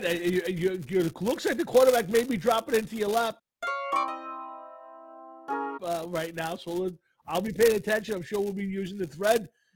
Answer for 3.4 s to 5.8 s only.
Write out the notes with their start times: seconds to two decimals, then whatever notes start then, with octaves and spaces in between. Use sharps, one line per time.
3.63 C#5 F5
3.92 C4 E4 D5 C#6
4.08 D#5
5.48 C#4 G#4 A#4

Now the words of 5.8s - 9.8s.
uh, right now, so I'll be paying attention. I'm sure we'll be using the thread,